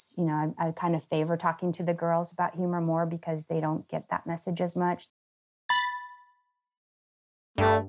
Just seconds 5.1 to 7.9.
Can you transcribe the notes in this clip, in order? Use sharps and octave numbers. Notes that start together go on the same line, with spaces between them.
B5 A6
G2 A3